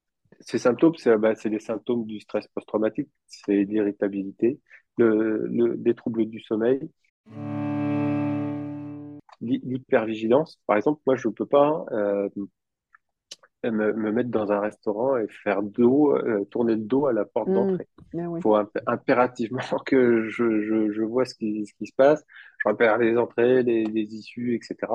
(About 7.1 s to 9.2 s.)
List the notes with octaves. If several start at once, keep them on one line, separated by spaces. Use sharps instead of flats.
A2 D3